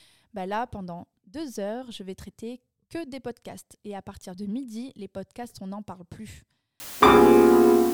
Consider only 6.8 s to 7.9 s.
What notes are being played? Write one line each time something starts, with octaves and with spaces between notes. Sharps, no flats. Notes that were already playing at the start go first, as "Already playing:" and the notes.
C2 A#3 B3 C#4 F4 G4 G#4 D6